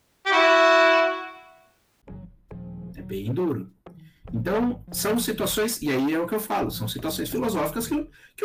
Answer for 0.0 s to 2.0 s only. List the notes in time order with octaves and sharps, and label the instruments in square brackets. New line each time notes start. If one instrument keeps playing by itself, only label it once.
[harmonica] G4
E4 F#4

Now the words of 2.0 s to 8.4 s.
bem duro. Então, são situações, e aí é o que eu falo, são situações filosóficas que, que